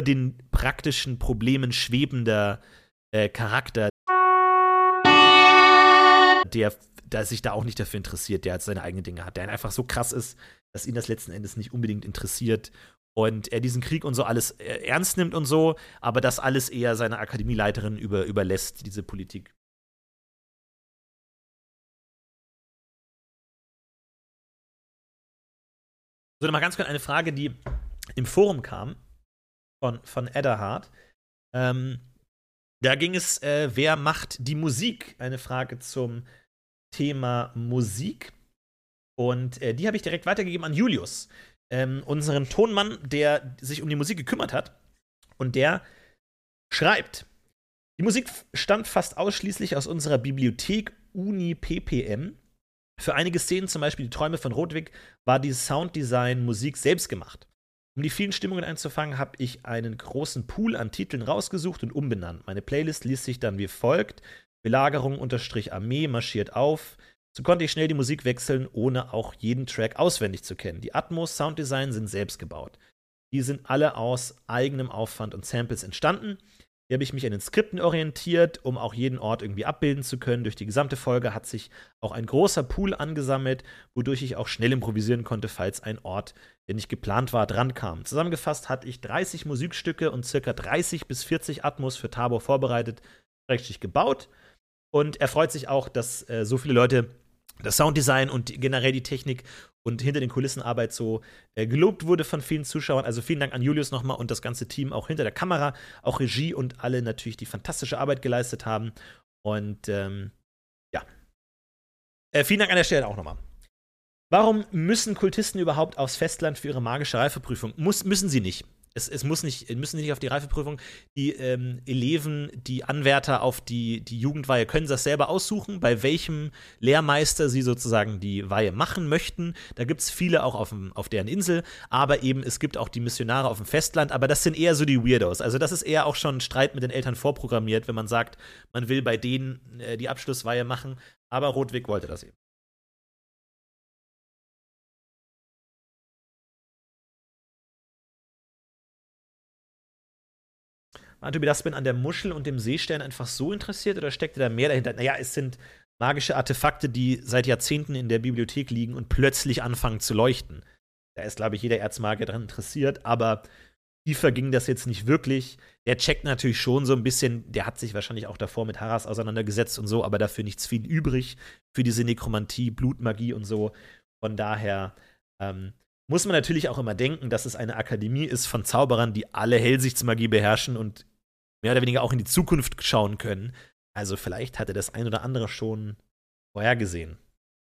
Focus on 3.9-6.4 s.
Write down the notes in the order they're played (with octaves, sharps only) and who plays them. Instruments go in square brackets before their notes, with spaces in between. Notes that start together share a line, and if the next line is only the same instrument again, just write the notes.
[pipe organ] F#4
[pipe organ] D4 [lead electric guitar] F#4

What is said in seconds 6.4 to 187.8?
der, der sich da auch nicht dafür interessiert, der halt seine eigenen Dinge hat, der einfach so krass ist, dass ihn das letzten Endes nicht unbedingt interessiert und er diesen Krieg und so alles äh, ernst nimmt und so, aber das alles eher seiner Akademieleiterin über, überlässt, diese Politik. So, dann mal ganz kurz eine Frage, die im Forum kam von, von Edderhard. Ähm, da ging es, äh, wer macht die Musik? Eine Frage zum Thema Musik. Und äh, die habe ich direkt weitergegeben an Julius, ähm, unseren Tonmann, der sich um die Musik gekümmert hat. Und der schreibt: Die Musik stammt fast ausschließlich aus unserer Bibliothek Uni PPM. Für einige Szenen, zum Beispiel die Träume von Rodwig, war die Sounddesign Musik selbst gemacht. Um die vielen Stimmungen einzufangen, habe ich einen großen Pool an Titeln rausgesucht und umbenannt. Meine Playlist liest sich dann wie folgt: Belagerung-Armee marschiert auf. So konnte ich schnell die Musik wechseln, ohne auch jeden Track auswendig zu kennen. Die Atmos, Sounddesign sind selbst gebaut. Die sind alle aus eigenem Aufwand und Samples entstanden. Hier habe ich mich an den Skripten orientiert, um auch jeden Ort irgendwie abbilden zu können. Durch die gesamte Folge hat sich auch ein großer Pool angesammelt, wodurch ich auch schnell improvisieren konnte, falls ein Ort, der nicht geplant war, drankam. Zusammengefasst hatte ich 30 Musikstücke und circa 30 bis 40 Atmos für Tabor vorbereitet, richtig gebaut. Und er freut sich auch, dass äh, so viele Leute das Sounddesign und generell die Technik und hinter den Kulissenarbeit so äh, gelobt wurde von vielen Zuschauern. Also vielen Dank an Julius nochmal und das ganze Team auch hinter der Kamera, auch Regie und alle natürlich, die fantastische Arbeit geleistet haben. Und ähm, ja. Äh, vielen Dank an der Stelle auch nochmal. Warum müssen Kultisten überhaupt aufs Festland für ihre magische Reifeprüfung? Muss, müssen sie nicht es, es muss nicht, müssen nicht auf die Reifeprüfung. Die ähm, Eleven, die Anwärter auf die, die Jugendweihe können das selber aussuchen, bei welchem Lehrmeister sie sozusagen die Weihe machen möchten. Da gibt es viele auch auf, dem, auf deren Insel, aber eben es gibt auch die Missionare auf dem Festland, aber das sind eher so die Weirdos. Also das ist eher auch schon ein Streit mit den Eltern vorprogrammiert, wenn man sagt, man will bei denen äh, die Abschlussweihe machen. Aber Rotwig wollte das eben. War Tobidaspin an der Muschel und dem Seestern einfach so interessiert oder steckte da mehr dahinter? Naja, es sind magische Artefakte, die seit Jahrzehnten in der Bibliothek liegen und plötzlich anfangen zu leuchten. Da ist, glaube ich, jeder Erzmagier daran interessiert, aber tiefer ging das jetzt nicht wirklich. Der checkt natürlich schon so ein bisschen, der hat sich wahrscheinlich auch davor mit Harras auseinandergesetzt und so, aber dafür nichts viel übrig für diese Nekromantie, Blutmagie und so. Von daher ähm, muss man natürlich auch immer denken, dass es eine Akademie ist von Zauberern, die alle Hellsichtsmagie beherrschen und mehr oder weniger auch in die Zukunft schauen können. Also vielleicht hat er das ein oder andere schon vorhergesehen.